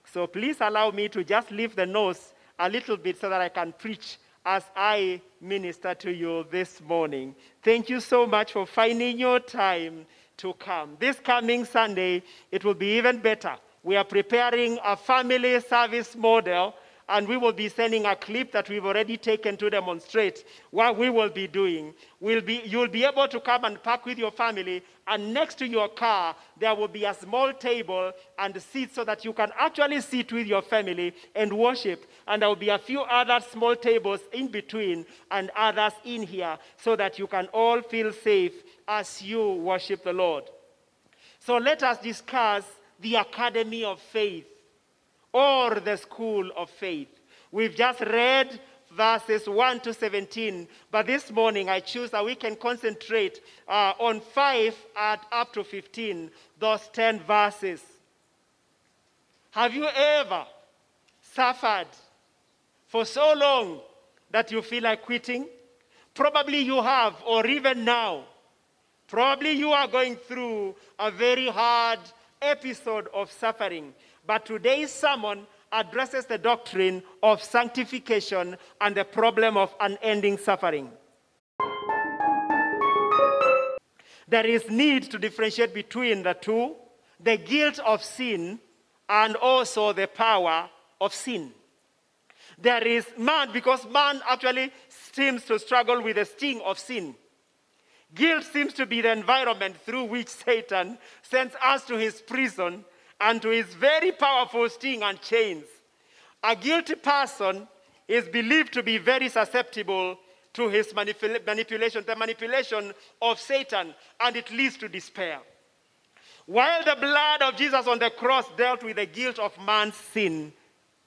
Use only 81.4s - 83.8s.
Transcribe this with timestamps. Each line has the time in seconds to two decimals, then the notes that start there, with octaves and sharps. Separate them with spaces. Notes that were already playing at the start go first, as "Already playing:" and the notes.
81.60 G#4 C6
81.82 G#4
81.89 A5
82.04 D#4
82.20 G#5
82.28 D#4
82.50 D#4 A5
82.73 G#4
82.81 C#6
82.96 G#4
83.11 D#6
83.19 C#5
83.41 C5 E6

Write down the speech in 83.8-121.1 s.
There is need to differentiate between the two the guilt of sin and also the power of sin. There is man, because man actually seems to struggle with the sting of sin. Guilt seems to be the environment through which Satan sends us to his prison and to his very powerful sting and chains. A guilty person is believed to be very susceptible to his manipula- manipulation, the manipulation of Satan, and it leads to despair. While the blood of Jesus on the cross dealt with the guilt of man's sin,